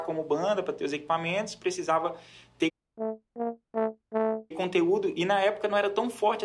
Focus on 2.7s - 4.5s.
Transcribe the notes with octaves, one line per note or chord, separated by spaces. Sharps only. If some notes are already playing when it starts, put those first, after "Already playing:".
A3
A#3
A3
A3